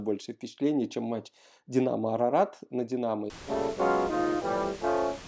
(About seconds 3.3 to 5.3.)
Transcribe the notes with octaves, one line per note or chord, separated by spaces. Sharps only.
A#2 C#3 G3 A3
F#3 G#3 B3 C#4 F4 F#4
D#2 G#2 D#4 F4
F2 A2 E3 G3
F3 A3 C#4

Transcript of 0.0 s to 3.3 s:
большее впечатление, чем матч Динамо-Арарат на Динамо.